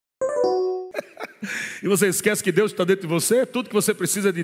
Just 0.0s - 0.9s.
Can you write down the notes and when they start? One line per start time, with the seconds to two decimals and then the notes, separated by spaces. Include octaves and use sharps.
0.21 C5
0.29 D5
0.36 B4
0.44 F#4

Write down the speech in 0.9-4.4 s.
e você esquece que Deus está dentro de você, tudo que você precisa é de